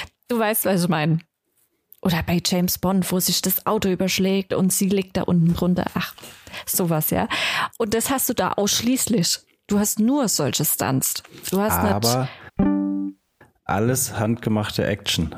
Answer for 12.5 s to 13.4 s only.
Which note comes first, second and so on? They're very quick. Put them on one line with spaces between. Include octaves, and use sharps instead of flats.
G3 C4 D4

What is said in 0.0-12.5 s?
Du weißt, was ich meine. oder bei James Bond, wo sich das Auto überschlägt und sie liegt da unten drunter. Ach, sowas, ja. Und das hast du da ausschließlich. Du hast nur solche Stunts. Du hast Aber